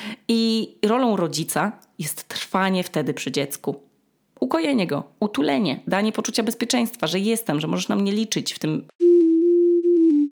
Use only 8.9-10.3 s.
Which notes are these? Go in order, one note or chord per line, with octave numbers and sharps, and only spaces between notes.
F4
E4
F4
F4
E4
D4